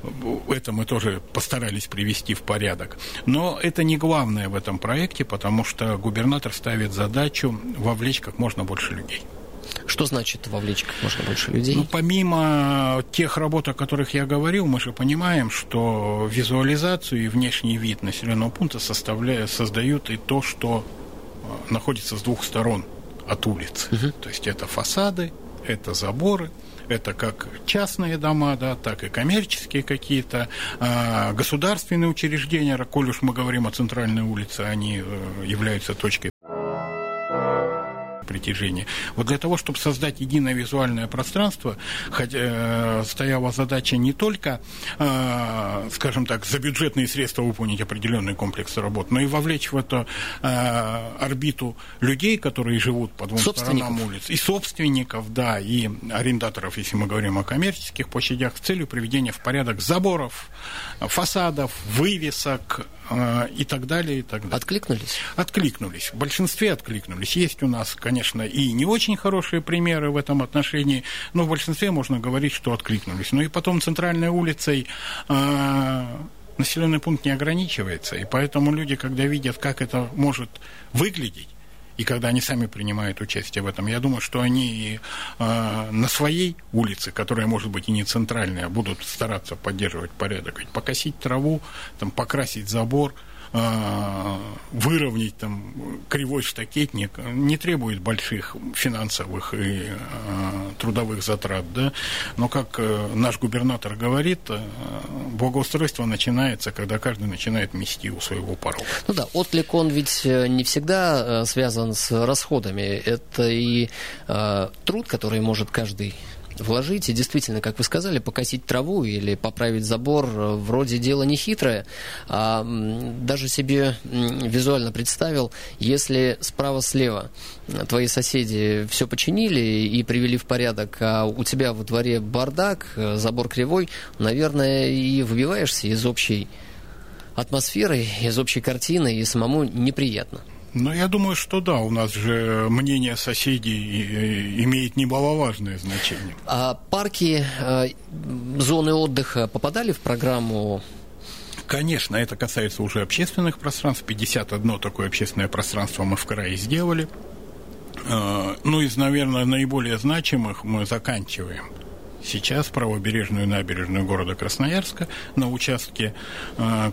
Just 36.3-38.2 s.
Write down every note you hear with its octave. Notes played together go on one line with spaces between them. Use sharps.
E2 C#3 G#3 E5
C2 C3 E3